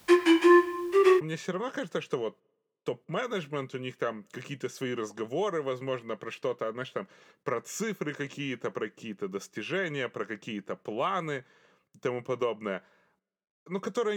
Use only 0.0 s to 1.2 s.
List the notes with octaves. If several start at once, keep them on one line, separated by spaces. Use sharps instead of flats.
F4
E4
F4
G4
F#4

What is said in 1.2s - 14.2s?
мне все равно кажется, что вот топ-менеджмент, у них там какие-то свои разговоры, возможно, про что-то, знаешь, там, про цифры какие-то, про какие-то достижения, про какие-то планы— тому подобное, ну, которое